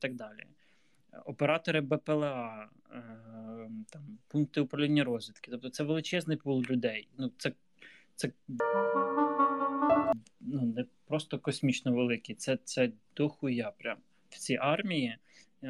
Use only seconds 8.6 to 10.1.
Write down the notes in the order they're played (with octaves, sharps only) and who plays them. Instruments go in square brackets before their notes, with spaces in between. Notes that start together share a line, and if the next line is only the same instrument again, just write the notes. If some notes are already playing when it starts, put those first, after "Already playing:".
Already playing: [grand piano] A#4 D5
[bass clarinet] G3
C#4
D4
C#4
C#4
D4
[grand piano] E5
[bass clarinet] D4